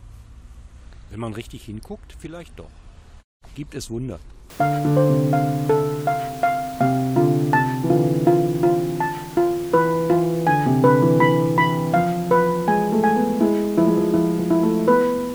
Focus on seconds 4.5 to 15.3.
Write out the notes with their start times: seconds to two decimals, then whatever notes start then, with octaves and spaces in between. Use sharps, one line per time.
4.59 D3 F5
4.85 D3
4.97 C5
5.09 C3
5.33 F5
5.69 A4
6.07 F5
6.43 F5
6.80 C3 F5
7.16 D3 F4
7.53 C3 A5
7.83 E3
7.90 D3 F4
8.27 F4
8.63 F4
9.00 A5
9.37 F4
9.73 E3 B4
10.10 E3 F4
10.47 D3 G#5
10.66 C3
10.84 D3 B4
11.02 E3
11.20 E3 B5
11.58 E3 B5
11.94 F3 F5
12.30 F3 B4
12.67 G#3 G#5
12.92 A3
13.04 G#5
13.16 B3
13.41 G#3 E4
13.78 F3 E4
13.87 G#3
13.97 F3
14.14 F3 E4
14.39 F3
14.50 E4
14.63 A3
14.87 B3 B4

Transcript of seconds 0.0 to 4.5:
Wenn man richtig hinguckt, vielleicht doch. Gibt es Wunder?